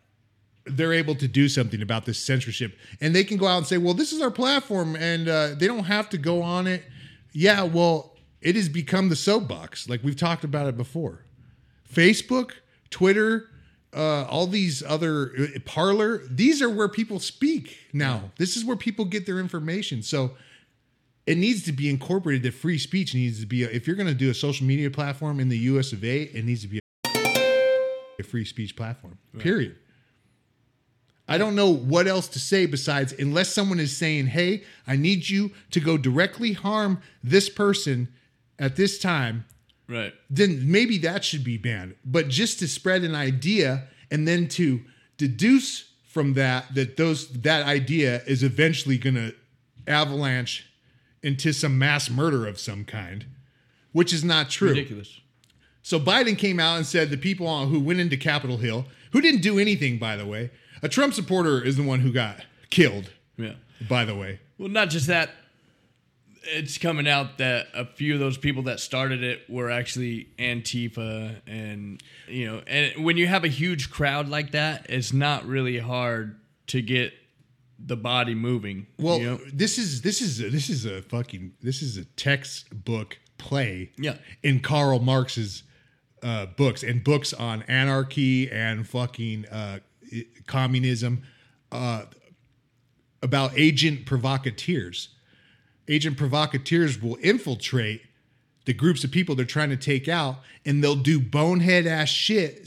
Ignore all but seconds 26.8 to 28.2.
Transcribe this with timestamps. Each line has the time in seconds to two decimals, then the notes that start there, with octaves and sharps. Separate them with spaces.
27.05 A#5
27.15 A4
27.25 G5
27.35 C5